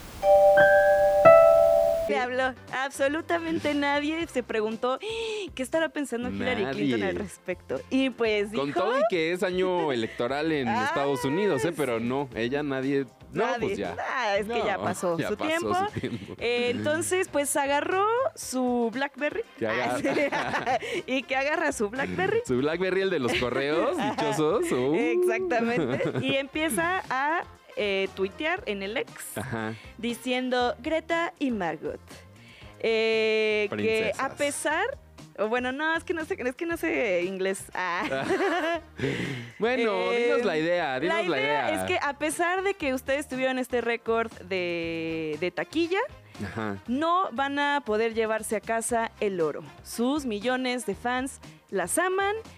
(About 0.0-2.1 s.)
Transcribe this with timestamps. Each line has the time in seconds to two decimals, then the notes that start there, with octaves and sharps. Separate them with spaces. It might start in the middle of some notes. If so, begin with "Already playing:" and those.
0.22 D5 G5
0.57 G6 G#6
1.25 E5